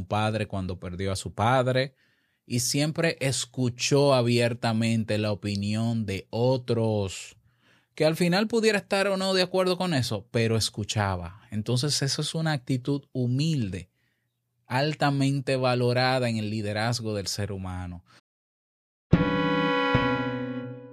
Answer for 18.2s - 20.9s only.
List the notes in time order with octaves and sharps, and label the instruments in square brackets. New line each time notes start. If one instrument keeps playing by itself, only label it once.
[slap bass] E3 G3 D4 [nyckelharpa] C#4 B4
[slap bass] B2 C4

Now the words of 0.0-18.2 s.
padre cuando perdió a su padre, y siempre escuchó abiertamente la opinión de otros, que al final pudiera estar o no de acuerdo con eso, pero escuchaba. Entonces eso es una actitud humilde altamente valorada en el liderazgo del ser humano.